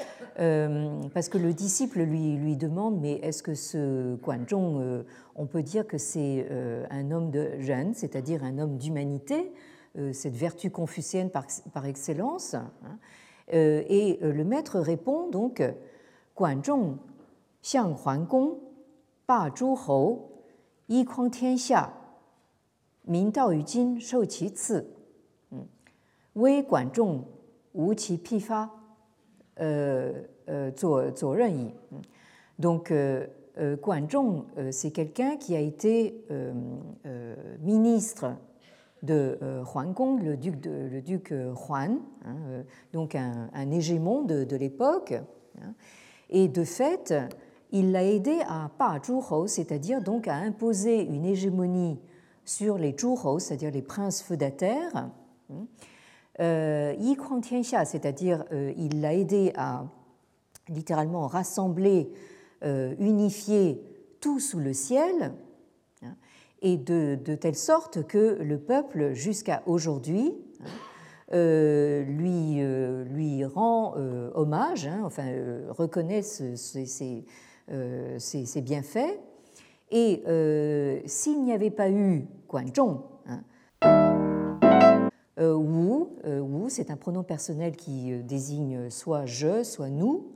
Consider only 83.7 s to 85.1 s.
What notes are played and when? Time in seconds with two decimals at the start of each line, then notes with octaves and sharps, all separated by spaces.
83.82 D#2 D#3 G3 E5
84.62 A2 G3 C4 E5
84.71 F#5
84.81 E5